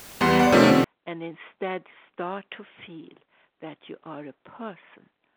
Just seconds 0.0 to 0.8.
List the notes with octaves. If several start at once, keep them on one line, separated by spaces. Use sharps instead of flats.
E2 G3 B3 F#5 C6
D5 F#5
C3 D#3 F3 A3 C#4
C4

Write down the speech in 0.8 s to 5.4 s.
and instead start to feel that you are a person